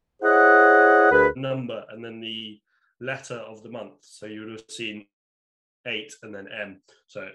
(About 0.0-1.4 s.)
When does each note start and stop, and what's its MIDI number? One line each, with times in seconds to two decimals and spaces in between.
0.23 1.11 64
0.23 1.11 68
0.23 1.11 72
0.23 1.11 73
0.23 1.11 75
0.23 1.11 78
1.12 1.27 38
1.12 1.27 68
1.12 1.27 70
1.12 1.27 71